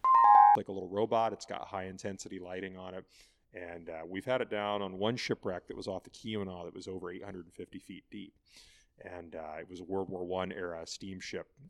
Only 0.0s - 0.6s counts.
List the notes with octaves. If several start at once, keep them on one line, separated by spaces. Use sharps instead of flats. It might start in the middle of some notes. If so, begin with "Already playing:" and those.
C6
A#5
G#5
G5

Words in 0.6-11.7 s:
like a little robot. It's got high intensity lighting on it. And uh, we've had it down on one shipwreck that was off the Keweenaw that was over 850 feet deep and uh, it was a World War One era steamship